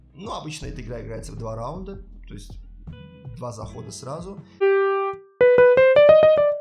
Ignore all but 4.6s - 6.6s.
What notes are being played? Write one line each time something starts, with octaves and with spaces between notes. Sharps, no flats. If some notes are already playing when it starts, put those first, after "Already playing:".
Already playing: G4
B4
B4
C5
D5
D#5
D#5
D5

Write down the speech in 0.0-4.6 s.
Ну, обычно эта игра играется в два раунда, то есть два захода сразу.